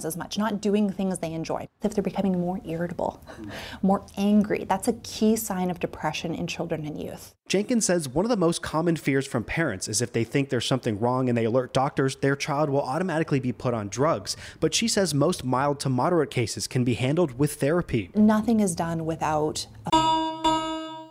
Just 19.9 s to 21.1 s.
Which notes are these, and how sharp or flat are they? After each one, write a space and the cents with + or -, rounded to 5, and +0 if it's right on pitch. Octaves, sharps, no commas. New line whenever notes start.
D#4 +45
D#4 +40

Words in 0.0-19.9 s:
as much, not doing things they enjoy, if they're becoming more irritable, mm. more angry, that's a key sign of depression in children and youth. Jenkins says one of the most common fears from parents is if they think there's something wrong and they alert doctors, their child will automatically be put on drugs. But she says most mild to moderate cases can be handled with therapy. Nothing is done without a